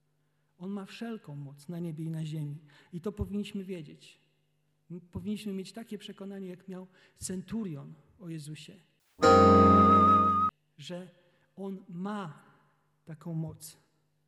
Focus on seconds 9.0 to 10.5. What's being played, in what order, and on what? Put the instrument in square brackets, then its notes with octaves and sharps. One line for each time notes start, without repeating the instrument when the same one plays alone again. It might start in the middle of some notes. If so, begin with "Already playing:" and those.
[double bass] F#2 G#3 [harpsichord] D#3 C4 [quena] D#6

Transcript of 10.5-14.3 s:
że On ma taką moc.